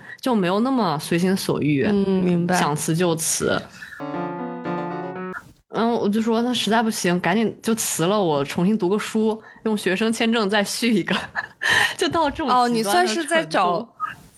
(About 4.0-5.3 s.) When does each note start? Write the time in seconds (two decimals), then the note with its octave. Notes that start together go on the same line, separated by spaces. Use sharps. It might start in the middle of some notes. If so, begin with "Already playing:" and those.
Already playing: D3 C#4
4.14 F3
4.39 B3
4.65 D3 F3
4.77 D3
4.90 D3 F#4
5.02 C#3
5.15 F#3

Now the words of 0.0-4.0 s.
就没有那么随心所欲，嗯，明白，想辞就辞。